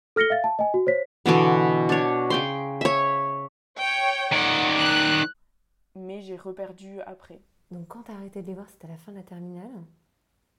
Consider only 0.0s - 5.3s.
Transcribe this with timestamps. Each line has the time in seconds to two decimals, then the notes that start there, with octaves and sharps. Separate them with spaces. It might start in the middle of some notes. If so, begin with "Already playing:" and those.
0.16 A4 F6 A#6 C#7 G7
0.30 E5 F5 A6
0.44 A5
0.59 D#5 G#5
0.74 F#4
0.87 C5 C#5 B6
1.26 B2 D3 E3 B3
1.89 D4 C#5
2.30 C#3 G5 C6
2.81 C#5 E5
3.77 C#5 G5
4.33 D#3 D5 F#5
4.76 F#6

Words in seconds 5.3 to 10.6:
mais j'ai reperdu après. Donc quand tu as arrêté de les voir, c'était à la fin de la terminale.